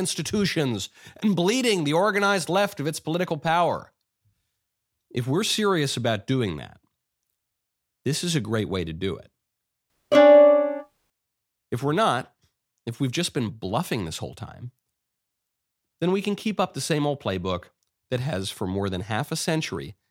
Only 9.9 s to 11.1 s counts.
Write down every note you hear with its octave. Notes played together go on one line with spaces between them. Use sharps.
C#4 D4 C#5 D5